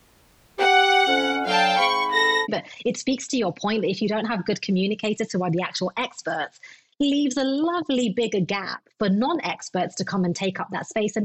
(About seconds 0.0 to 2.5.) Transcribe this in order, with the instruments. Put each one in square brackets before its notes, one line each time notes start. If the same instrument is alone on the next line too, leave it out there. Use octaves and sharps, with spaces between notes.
[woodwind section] G4 G5 [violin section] F#5
[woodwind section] F2 C#4
[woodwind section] D3 F#3 [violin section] F5 G5 A5
[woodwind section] G#2 C4 B5 [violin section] C#6
[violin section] A4 A#6